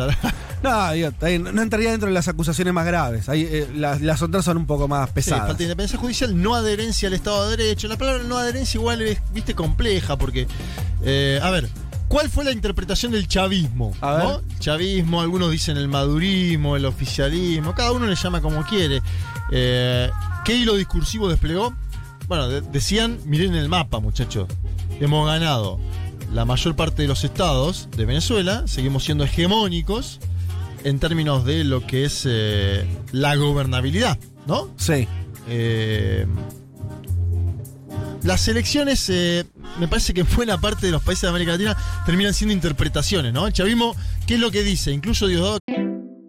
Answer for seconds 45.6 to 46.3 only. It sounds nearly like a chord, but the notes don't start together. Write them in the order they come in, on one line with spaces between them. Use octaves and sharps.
B3 C4 E4 G3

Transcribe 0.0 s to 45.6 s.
a No, digo, está bien, no entraría dentro de las acusaciones más graves. Ahí, eh, las, las otras son un poco más pesadas. falta de independencia judicial, no adherencia al Estado de Derecho. La palabra no adherencia igual es, viste, compleja, porque, eh, a ver, ¿cuál fue la interpretación del chavismo? A. Chavismo, algunos dicen el madurismo, el oficialismo, cada uno le llama como quiere. Eh, ¿Qué hilo discursivo desplegó? Bueno, de- decían, miren el mapa, muchachos. Hemos ganado la mayor parte de los estados de Venezuela, seguimos siendo hegemónicos en términos de lo que es eh, la gobernabilidad. ¿no? Sí. Eh, las elecciones, eh, me parece que en buena parte de los países de América Latina terminan siendo interpretaciones, ¿no? El chavismo, ¿qué es lo que dice? Incluso Diosdado